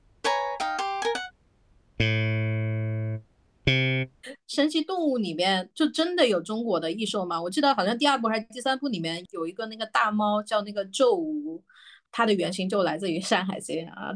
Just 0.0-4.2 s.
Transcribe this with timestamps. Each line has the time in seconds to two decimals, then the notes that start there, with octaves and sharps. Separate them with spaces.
0.24 B4 C#5 G#5 A#5
0.60 D#4 F5 G5
0.79 G4 C6
1.02 A#4 G#5
1.15 F#5
2.00 A2
3.67 C3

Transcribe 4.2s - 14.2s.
神奇动物里面就真的有中国的异兽吗？我记得好像第二部还是第三部里面有一个那个大猫叫那个纣无，它的原型就来自于《山海经》啊。